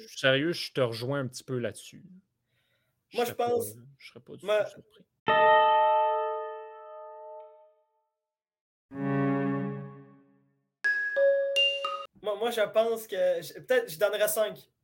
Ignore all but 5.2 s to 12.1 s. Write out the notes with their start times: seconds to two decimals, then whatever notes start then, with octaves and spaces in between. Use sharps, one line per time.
5.28 A4 D#5
8.95 C#3 G3
10.84 G#6
11.16 C#5
11.56 F7
11.85 D#6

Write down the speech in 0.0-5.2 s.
je- sérieux, je te rejoins un petit peu là-dessus. Moi, je pas- pense- je serais pas du Moi- tout surpris.